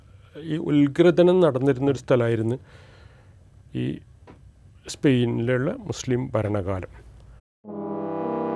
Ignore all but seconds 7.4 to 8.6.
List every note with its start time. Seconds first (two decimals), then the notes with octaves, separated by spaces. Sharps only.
7.65 G2 E3 G#3
8.20 A#3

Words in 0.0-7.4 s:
ഈ ഉത്ഗ്രഥനം നടന്നിരുന്നൊരു സ്ഥലമായിരുന്നു ഈ സ്പെയിനിലുള്ള മുസ്ലിം ഭരണകാലം.